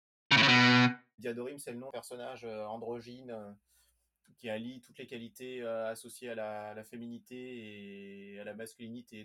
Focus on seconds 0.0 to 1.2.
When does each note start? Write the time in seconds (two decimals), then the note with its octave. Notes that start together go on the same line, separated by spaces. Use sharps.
0.31 C#3
0.37 A2
0.43 C#3
0.48 B2